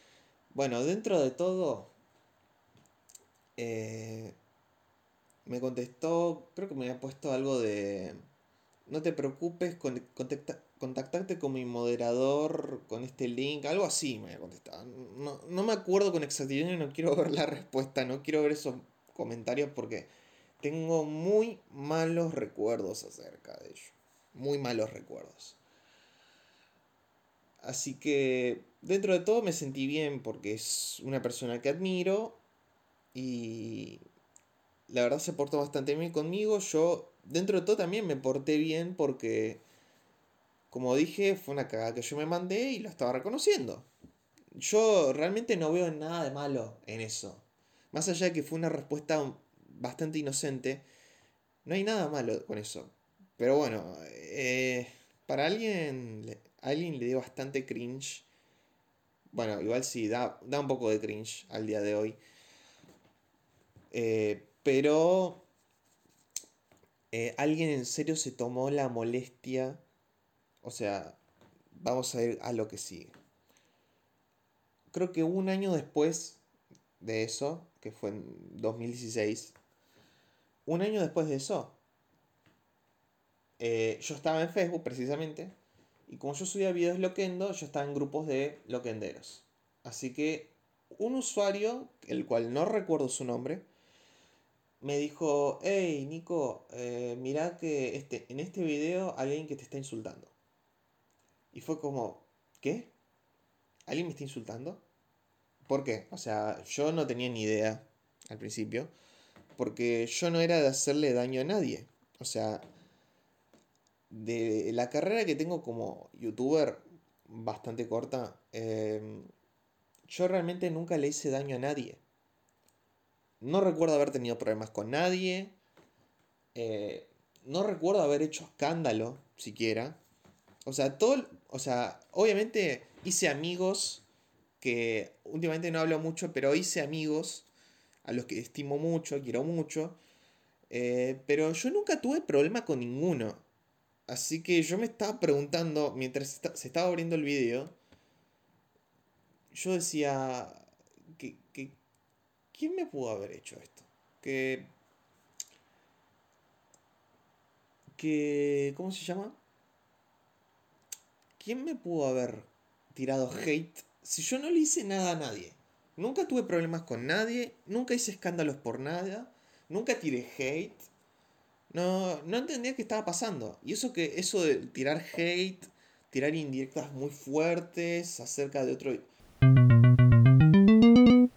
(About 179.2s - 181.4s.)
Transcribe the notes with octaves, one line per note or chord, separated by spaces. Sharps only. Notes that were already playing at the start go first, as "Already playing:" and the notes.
C3
B2
A#2
B2
B2
A#2
C3
D#3
G3
A3
A#3
B3
A#3
B3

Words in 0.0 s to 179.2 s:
Bueno, dentro de todo... Eh, me contestó, creo que me había puesto algo de... No te preocupes, contacta, contactarte con mi moderador con este link, algo así me había contestado. No, no me acuerdo con exactitud y no quiero ver la respuesta, no quiero ver esos comentarios porque tengo muy malos recuerdos acerca de ello. Muy malos recuerdos. Así que dentro de todo me sentí bien porque es una persona que admiro y la verdad se portó bastante bien conmigo. Yo dentro de todo también me porté bien porque como dije, fue una cagada que yo me mandé y lo estaba reconociendo. Yo realmente no veo nada de malo en eso. Más allá de que fue una respuesta bastante inocente, no hay nada malo con eso. Pero bueno, eh, para alguien, alguien le dio bastante cringe. Bueno, igual sí, da, da un poco de cringe al día de hoy. Eh, pero eh, alguien en serio se tomó la molestia o sea, vamos a ir a lo que sigue. Creo que un año después de eso, que fue en 2016, un año después de eso, eh, yo estaba en Facebook precisamente, y como yo subía videos loquendo, yo estaba en grupos de loquenderos. Así que un usuario, el cual no recuerdo su nombre, me dijo, hey Nico, eh, mira que este, en este video hay alguien que te está insultando. Y fue como, ¿qué? ¿Alguien me está insultando? ¿Por qué? O sea, yo no tenía ni idea al principio, porque yo no era de hacerle daño a nadie. O sea, de la carrera que tengo como youtuber bastante corta, em, yo realmente nunca le hice daño a nadie. No recuerdo haber tenido problemas con nadie. Eh, no recuerdo haber hecho escándalo siquiera. O sea, todo, o sea, obviamente hice amigos que últimamente no hablo mucho, pero hice amigos a los que estimo mucho, quiero mucho. Eh, pero yo nunca tuve problema con ninguno. Así que yo me estaba preguntando, mientras se estaba abriendo el video, yo decía, que, que, ¿quién me pudo haber hecho esto? Que... que ¿Cómo se llama? ¿quién me pudo haber tirado hate si yo no le hice nada a nadie? Nunca tuve problemas con nadie, nunca hice escándalos por nada, nunca tiré hate. No, no entendía qué estaba pasando. Y eso que eso de tirar hate, tirar indirectas muy fuertes acerca de otro